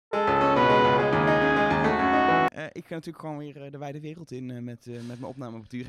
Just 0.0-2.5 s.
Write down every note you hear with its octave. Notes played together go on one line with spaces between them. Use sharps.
G#3 A4
C#2
C#4
B2 B4
G#3
C#2
G#3 G#4
D#2
D#4
C#3
G#3
D#2
A3 F#4
F#2
D#4
E3